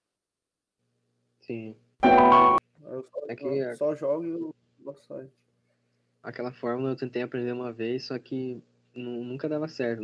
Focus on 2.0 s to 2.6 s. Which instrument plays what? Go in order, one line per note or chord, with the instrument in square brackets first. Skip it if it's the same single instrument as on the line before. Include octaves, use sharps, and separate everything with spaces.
[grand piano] B3 F#4 C#5 E5 [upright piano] G5
[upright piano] B5
C#6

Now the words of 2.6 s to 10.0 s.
Eu só, é que só jogo e Aquela fórmula eu tentei aprender uma vez, só que nunca dava certo.